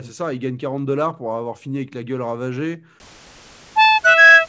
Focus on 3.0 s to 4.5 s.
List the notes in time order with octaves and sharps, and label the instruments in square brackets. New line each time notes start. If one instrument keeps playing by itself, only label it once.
[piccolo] A5
[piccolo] E5 [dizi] F#6
[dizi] G#6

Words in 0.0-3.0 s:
c'est ça, il gagne 40 dollars pour avoir fini avec la gueule ravagée.